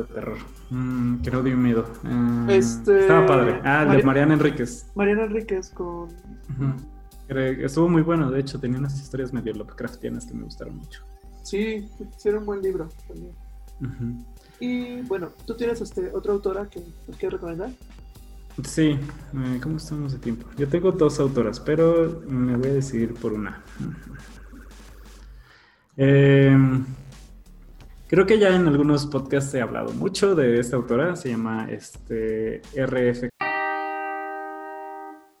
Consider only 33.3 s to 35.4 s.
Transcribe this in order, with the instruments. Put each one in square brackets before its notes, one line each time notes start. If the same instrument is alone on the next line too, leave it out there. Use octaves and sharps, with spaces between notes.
[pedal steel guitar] D#4 G4